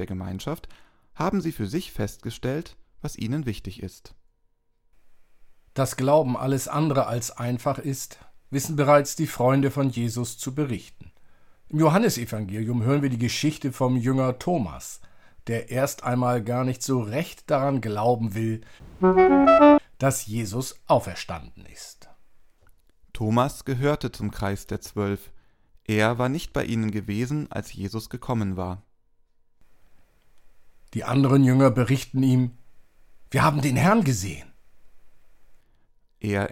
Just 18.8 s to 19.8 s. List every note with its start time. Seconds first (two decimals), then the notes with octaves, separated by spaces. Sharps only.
19.02 F#3
19.16 F#4
19.29 C#4
19.46 E5
19.60 D4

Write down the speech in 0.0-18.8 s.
Gemeinschaft haben sie für sich festgestellt, was ihnen wichtig ist. Dass Glauben alles andere als einfach ist, wissen bereits die Freunde von Jesus zu berichten. Im Johannesevangelium hören wir die Geschichte vom Jünger Thomas, der erst einmal gar nicht so recht daran glauben will,